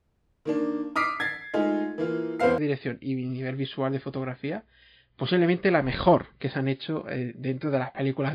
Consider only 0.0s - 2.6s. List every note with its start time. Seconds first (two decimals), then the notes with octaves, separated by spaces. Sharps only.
0.45 D#3 A#3 D4
0.96 D6 D#6 F6 B6 C7 D7
1.20 G#6 A6 C7
1.54 G#3 A3 D#4 F4
1.98 E3 A#3 F4
2.40 E2 B3 C4 C5 F5 C7